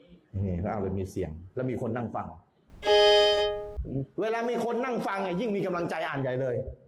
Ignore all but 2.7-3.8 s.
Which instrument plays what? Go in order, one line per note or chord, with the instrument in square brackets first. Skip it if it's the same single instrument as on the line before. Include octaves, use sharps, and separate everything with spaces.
[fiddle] G#4 D#5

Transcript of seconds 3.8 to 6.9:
เวลามีคนนั่งฟังเนี่ยยิ่งมีกำลังใจอ่านใหญ่เลย